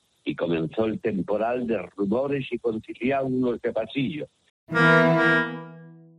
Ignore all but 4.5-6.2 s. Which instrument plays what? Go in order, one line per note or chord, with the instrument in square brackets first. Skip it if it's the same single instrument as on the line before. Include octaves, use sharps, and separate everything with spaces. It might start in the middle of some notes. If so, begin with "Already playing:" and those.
[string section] E3 B3 E4 [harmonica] A#3
[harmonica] A#3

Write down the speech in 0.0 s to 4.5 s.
y comenzó el temporal de rumores y conciliábulos de pasillo,